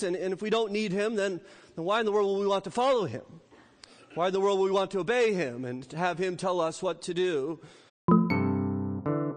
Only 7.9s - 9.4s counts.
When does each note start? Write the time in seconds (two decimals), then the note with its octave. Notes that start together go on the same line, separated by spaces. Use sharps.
8.08 F3 A3
8.30 G2 C3 A4 C#7
9.06 D3 E3